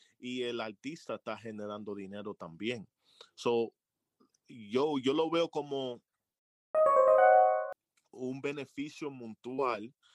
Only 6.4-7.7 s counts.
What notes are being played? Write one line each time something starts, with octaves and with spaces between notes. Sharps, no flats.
D#5
C#5
C5
D#5
F#5